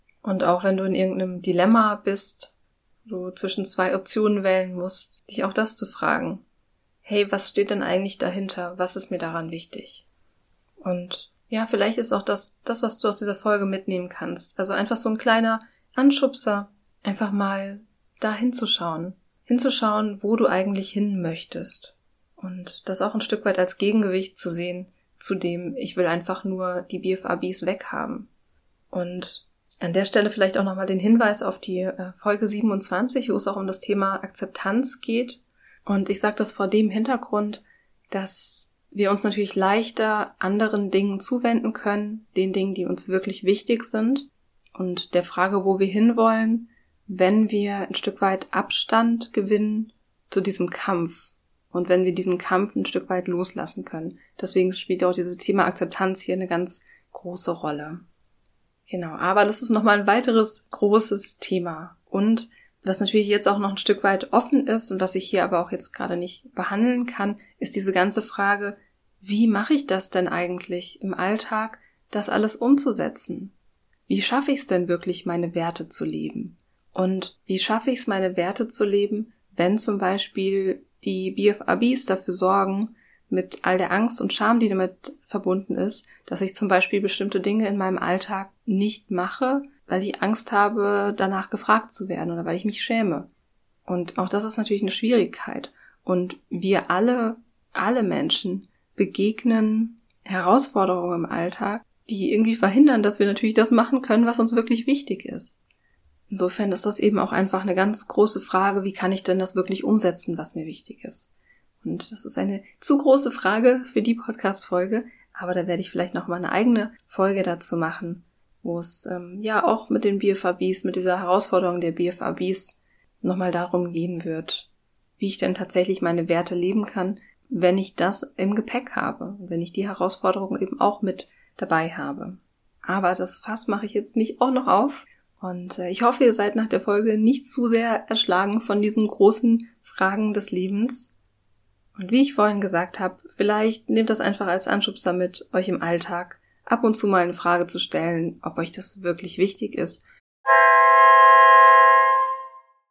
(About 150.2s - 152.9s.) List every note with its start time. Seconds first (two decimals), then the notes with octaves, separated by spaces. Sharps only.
150.47 B4 C5 E5 G#5 A#5 C6